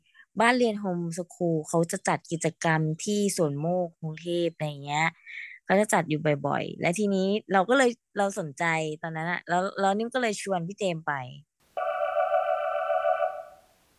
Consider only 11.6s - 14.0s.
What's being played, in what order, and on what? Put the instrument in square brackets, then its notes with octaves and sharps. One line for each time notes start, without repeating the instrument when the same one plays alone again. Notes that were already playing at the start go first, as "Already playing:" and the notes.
[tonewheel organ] D5 E5 F#5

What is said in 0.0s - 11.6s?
บ้านเรียนโฮมสคูลเขาจะจัดกิจกรรมที่สวนโมกกรุงเทพอะไรเงี้ยเขาจะจัดอยู่บ่อยๆ และทีนี้เราก็เลยเราสนใจตอนนั้นอะแล้วแล้วนิ่มก็เลยชวนพี่เจมไป